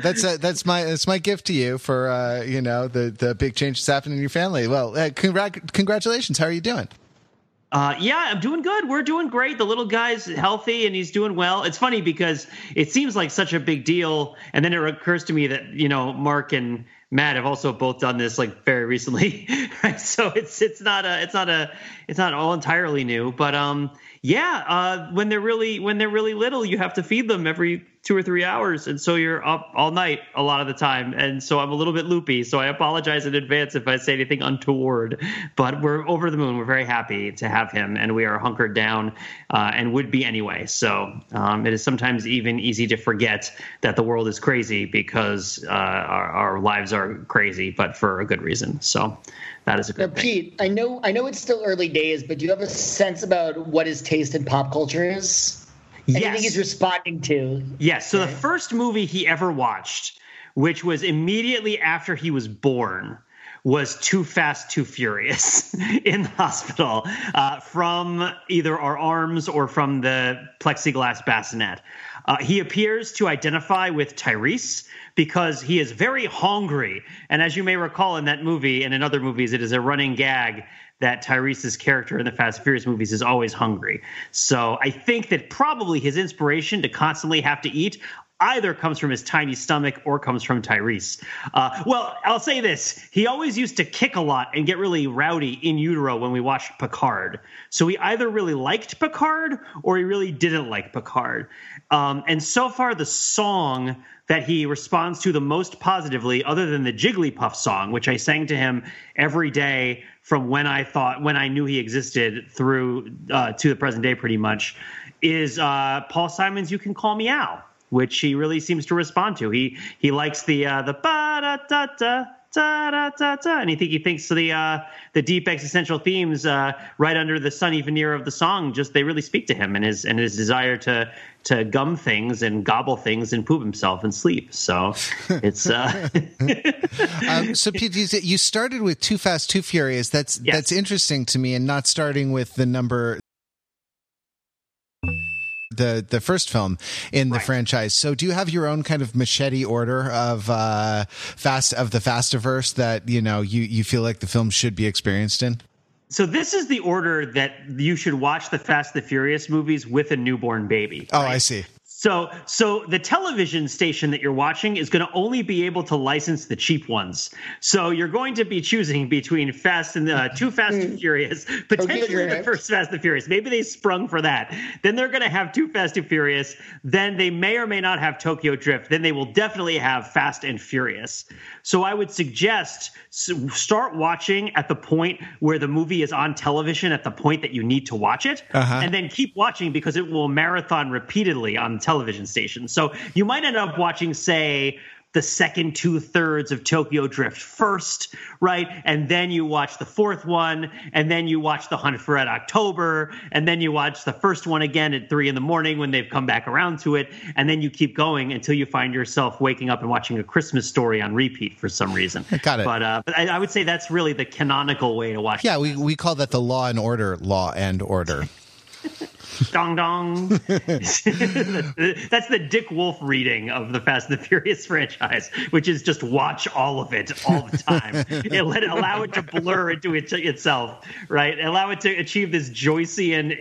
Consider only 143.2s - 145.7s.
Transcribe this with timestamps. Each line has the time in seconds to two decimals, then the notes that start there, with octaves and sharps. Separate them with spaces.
145.03 F2 E3 E7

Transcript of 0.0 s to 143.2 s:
that's uh, that's my that's my gift to you for uh, you know the the big change that's happened in your family. Well, uh, congrat- congratulations. How are you doing? Uh, yeah, I'm doing good. We're doing great. The little guy's healthy and he's doing well. It's funny because it seems like such a big deal, and then it occurs to me that you know Mark and Matt have also both done this like very recently, right? So it's it's not a it's not a it's not all entirely new, but um yeah, uh, when they're really when they're really little, you have to feed them every two or three hours, and so you're up all night a lot of the time, and so I'm a little bit loopy. So I apologize in advance if I say anything untoward, but we're over the moon. We're very happy to have him, and we are hunkered down, uh, and would be anyway. So um, it is sometimes even easy to forget that the world is crazy because uh, our, our lives are crazy, but for a good reason. So that is a now, good thing. Pete, I know I know it's still early days, but do you have a sense about what his taste in pop culture is? Anything Yes. he's responding to? Yes. So the first movie he ever watched, which was immediately after he was born, was Too Fast, Too Furious in the hospital uh, from either our arms or from the plexiglass bassinet. Uh, he appears to identify with Tyrese because he is very hungry. And as you may recall in that movie and in other movies, it is a running gag that Tyrese's character in the Fast Furious movies is always hungry. So I think that probably his inspiration to constantly have to eat either comes from his tiny stomach or comes from Tyrese. Uh, well, I'll say this: he always used to kick a lot and get really rowdy in utero when we watched Picard. So he either really liked Picard or he really didn't like Picard. Um, and so far, the song that he responds to the most positively, other than the Jigglypuff song, which I sang to him every day from when I thought when I knew he existed through uh, to the present day, pretty much, is uh, Paul Simon's "You Can Call Me Al," which he really seems to respond to. He he likes the uh, the ba da da da. Da, da, da, da. And he think he thinks the uh, the deep existential themes uh, right under the sunny veneer of the song just they really speak to him and his and his desire to to gum things and gobble things and poop himself and sleep. So it's uh, Um, so, Pete, you, started with Too Fast, Too Furious. That's Yes. that's interesting to me, and not starting with the number